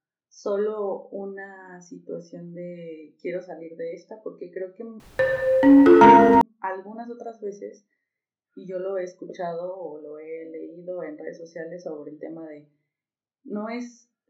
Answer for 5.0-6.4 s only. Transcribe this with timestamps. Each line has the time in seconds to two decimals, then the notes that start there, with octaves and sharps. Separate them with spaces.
5.19 C5
5.63 C#4
5.86 F4 A4
6.01 G#3 C4 A#4 A#5